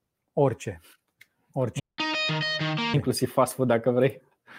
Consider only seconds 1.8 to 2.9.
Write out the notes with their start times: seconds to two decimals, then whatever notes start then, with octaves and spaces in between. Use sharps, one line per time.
2.00 D#4
2.15 D#5
2.29 D#3
2.42 D#5
2.60 D#3
2.78 A#3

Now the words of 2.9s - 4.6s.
Inclusiv fast food, dacă vrei,